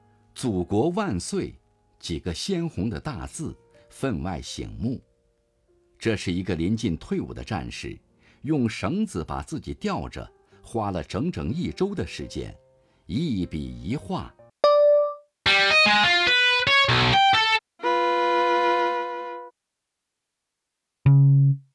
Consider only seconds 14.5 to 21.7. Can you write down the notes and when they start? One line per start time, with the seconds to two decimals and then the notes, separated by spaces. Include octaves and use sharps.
14.64 D5
15.46 G3
15.71 D#5
15.86 G#3
16.03 F4
16.27 B4
16.67 C#5
16.89 B1
17.13 G5
17.34 A4
17.82 F4 B4
21.06 C#3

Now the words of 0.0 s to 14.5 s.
，“祖国万岁”几个鲜红的大字分外醒目。这是一个临近退伍的战士，用绳子把自己吊着，花了整整一周的时间，一笔一画。